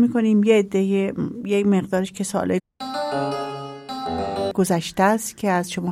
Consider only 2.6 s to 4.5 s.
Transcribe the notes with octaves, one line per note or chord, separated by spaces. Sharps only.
C4
D4
C#3
G#4
C4
E2
G2
G3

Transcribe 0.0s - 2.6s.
می‌کنیم. یه عده یه مقدارش که سالهای